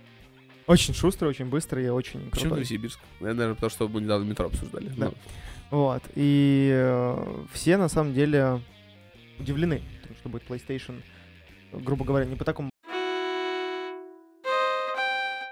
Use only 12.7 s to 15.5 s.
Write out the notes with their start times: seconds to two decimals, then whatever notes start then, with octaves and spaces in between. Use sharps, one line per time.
12.86 E4 F#4
14.44 C5 D#5
14.95 G5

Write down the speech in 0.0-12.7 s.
Очень шустрый, очень быстрый и очень Почему крутой. Новосибирск? Наверное, потому что мы недавно метро обсуждали. Да. Ну, Вот. И э, все на самом деле удивлены, потому что будет PlayStation, грубо говоря, не по такому